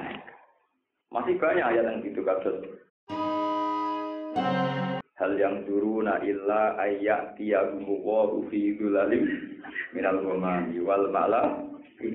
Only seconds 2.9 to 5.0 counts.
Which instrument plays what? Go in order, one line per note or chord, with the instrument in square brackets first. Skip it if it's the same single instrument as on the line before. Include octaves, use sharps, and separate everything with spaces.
[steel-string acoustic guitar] D#4 D#5 [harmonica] G#4 B5
[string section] C#3 F#3 C4 [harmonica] A#4 C#5 [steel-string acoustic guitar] C5 F#5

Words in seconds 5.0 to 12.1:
hal yang na illa ayat tiyagumu wa fi dzulalim minal ghamami wal mala